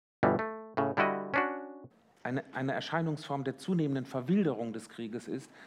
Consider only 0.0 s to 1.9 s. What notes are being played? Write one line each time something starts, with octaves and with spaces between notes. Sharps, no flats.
G1 B2 E3 G3
A3
A2 C#3
D3 G3 E4 F#4 D#5
C#4 D4 F#4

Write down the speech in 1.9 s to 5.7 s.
eine, eine, Erscheinungsform der zunehmenden Verwilderung des Krieges ist,